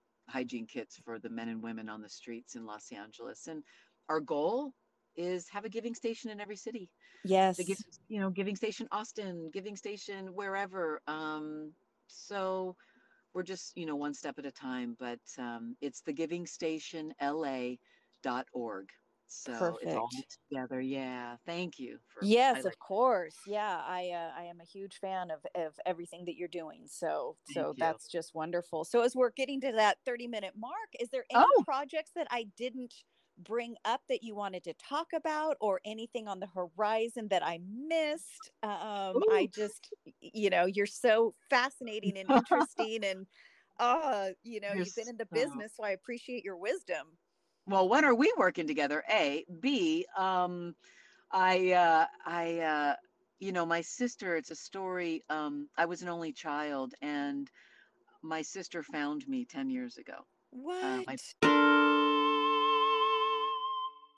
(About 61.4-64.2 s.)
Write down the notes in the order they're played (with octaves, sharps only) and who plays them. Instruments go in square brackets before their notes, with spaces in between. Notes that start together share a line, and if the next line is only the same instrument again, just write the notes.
[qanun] D4 A#4 [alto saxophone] A4 [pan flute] C6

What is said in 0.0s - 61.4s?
hygiene kits for the men and women on the streets in Los Angeles. And our goal is have a giving station in every city. Yes. The give, you know, giving station Austin, giving station wherever. Um, so we're just, you know, one step at a time, but um, it's the giving station LA.org. So Perfect. it's all together. Yeah. Thank you. For yes, of course. Yeah. I, uh, I am a huge fan of, of everything that you're doing. So, Thank so you. that's just wonderful. So as we're getting to that 30 minute mark, is there any oh. projects that I didn't bring up that you wanted to talk about or anything on the horizon that I missed? Um, I just, you know, you're so fascinating and interesting and, uh, you know, you're you've been in the business. So I appreciate your wisdom well when are we working together a b um i uh i uh you know my sister it's a story um i was an only child and my sister found me 10 years ago what uh, my,